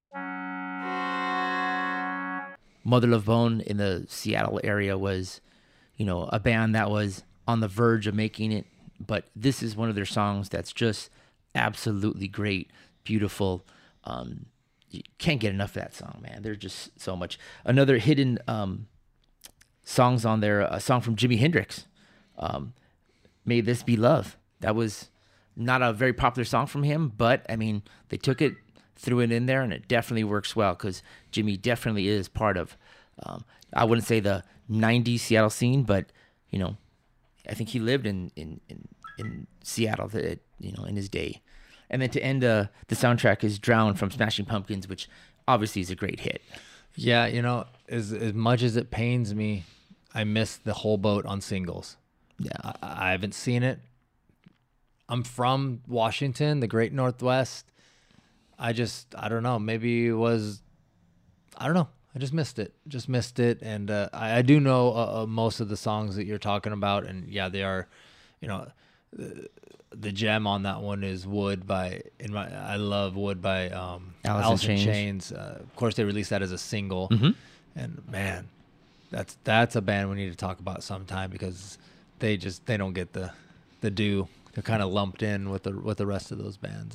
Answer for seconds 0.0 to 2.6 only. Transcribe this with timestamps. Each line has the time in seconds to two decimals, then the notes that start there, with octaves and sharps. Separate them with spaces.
0.13 F#3 C#4
0.83 F#4 C5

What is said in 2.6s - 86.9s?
Mother Love Bone in the Seattle area was, you know, a band that was on the verge of making it. But this is one of their songs that's just absolutely great, beautiful. Um, you can't get enough of that song, man. There's just so much. Another hidden um, songs on there. A song from Jimi Hendrix, um, "May This Be Love." That was not a very popular song from him, but I mean, they took it, threw it in there, and it definitely works well because Jimi definitely is part of. Um, I wouldn't say the '90s Seattle scene, but you know, I think he lived in in in, in Seattle, that you know, in his day. And then to end uh, the soundtrack is "Drown" from Smashing Pumpkins, which obviously is a great hit. Yeah, you know, as as much as it pains me, I missed the whole boat on singles. Yeah. I, I haven't seen it. I'm from Washington, the Great Northwest. I just I don't know. Maybe it was I don't know. I just missed it. Just missed it. And uh, I, I do know uh, uh, most of the songs that you're talking about. And yeah, they are, you know, the, the gem on that one is Wood by, in my, I love Wood by um, Alice Alice in Chains. Chains. Uh, of course, they released that as a single. Mhm. And man, that's that's a band we need to talk about sometime because they just they don't get the the due. They're kind of lumped in with the with the rest of those bands.